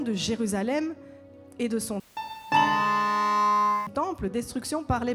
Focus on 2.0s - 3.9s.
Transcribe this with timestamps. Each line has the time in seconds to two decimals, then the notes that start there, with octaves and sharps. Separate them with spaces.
2.17 A5
2.52 D3 G#3 A5 A#5 F#7